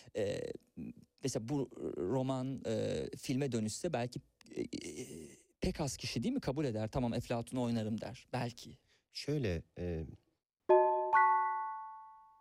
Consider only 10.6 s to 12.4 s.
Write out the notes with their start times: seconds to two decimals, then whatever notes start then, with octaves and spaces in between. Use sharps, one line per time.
10.69 F#4 D#5 A5
11.13 A5 C#6 F#6 B6